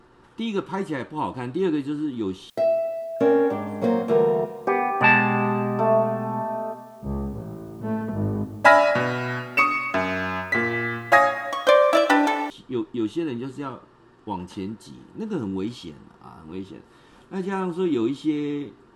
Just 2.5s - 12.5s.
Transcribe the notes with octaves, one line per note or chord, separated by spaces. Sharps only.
E5
C4 C#4 A#4 D5
G#2 D4 G4
F#3 A#3 C4 B4 C5
D2 E3 G3 A#4
B3 G4
B2 G#3 D#5 A5
A3
C#2
A1
A3
G#1
D5 E5 G#5 B5 F6 A#6
B2
C#6 D#6 C#7 E7
F#2
A#2 B6
C#5 F5 G#5 D#6 G#6 A#6
C#6
C5 D5
E4 D5 E5
D4 G4 B4
A4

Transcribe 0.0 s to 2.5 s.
第一个拍起来不好看，第二个就是有